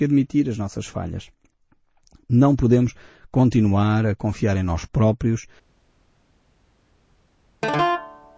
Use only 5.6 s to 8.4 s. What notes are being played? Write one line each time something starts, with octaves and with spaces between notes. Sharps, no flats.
A3
D4
D3
F4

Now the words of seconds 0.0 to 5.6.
admitir as nossas falhas. Não podemos continuar a confiar em nós próprios,